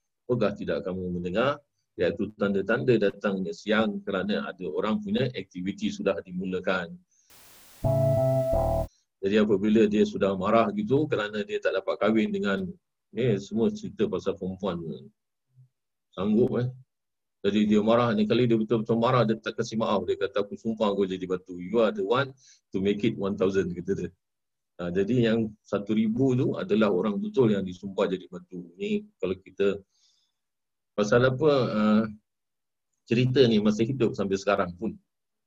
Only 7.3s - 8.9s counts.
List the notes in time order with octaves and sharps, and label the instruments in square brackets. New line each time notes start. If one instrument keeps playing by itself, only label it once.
[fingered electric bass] A2 C#3 [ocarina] E5
[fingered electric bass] C3
D#1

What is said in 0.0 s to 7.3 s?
Ogah tidak kamu mendengar iaitu tanda-tanda datangnya siang kerana ada orang punya aktiviti sudah dimulakan